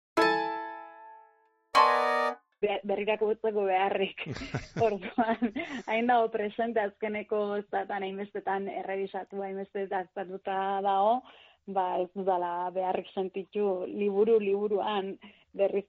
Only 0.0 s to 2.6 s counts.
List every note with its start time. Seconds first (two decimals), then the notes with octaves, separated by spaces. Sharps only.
0.17 E4 A4 G#5 A5
1.75 B3 A#4 D5 D#5 G#5 A5 C6 C#6